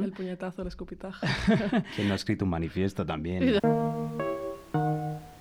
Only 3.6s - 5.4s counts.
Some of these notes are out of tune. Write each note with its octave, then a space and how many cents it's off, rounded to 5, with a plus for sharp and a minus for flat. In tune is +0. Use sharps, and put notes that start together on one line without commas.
D#3 +0 A#3 -20 A#4 +0
E4 +0 G4 +0 C#5 +0
D#3 -20 F#5 -25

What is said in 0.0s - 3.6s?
El puñetazo, el escupitajo. ¿Quién no ha escrito un manifiesto también?